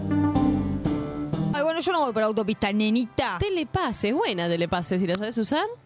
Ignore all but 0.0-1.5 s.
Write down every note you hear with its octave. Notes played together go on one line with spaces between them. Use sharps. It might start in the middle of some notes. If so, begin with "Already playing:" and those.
Already playing: G2 D#3 G3 D#4
D4
D4
F#1 F#2 D3 G3 C4
D2 D3 A3 D4
D#3 G3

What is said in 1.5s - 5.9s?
Ay, bueno, yo no voy por autopista, nenita. Telepase, es buena Telepase, si la sabes usar.